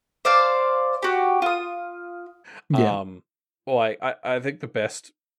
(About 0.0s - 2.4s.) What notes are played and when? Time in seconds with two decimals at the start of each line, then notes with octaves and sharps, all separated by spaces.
0.25 C5 D5 F5 A5
1.02 F#4 G4
1.42 F4 D#6